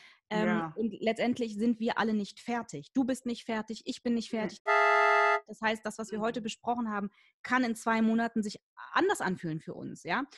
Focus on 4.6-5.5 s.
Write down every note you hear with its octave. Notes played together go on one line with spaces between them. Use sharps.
G#4 E5 F5 A5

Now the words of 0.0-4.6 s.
Ähm, ja. Und letztendlich sind wir alle nicht fertig. Du bist nicht fertig, ich bin nicht fertig.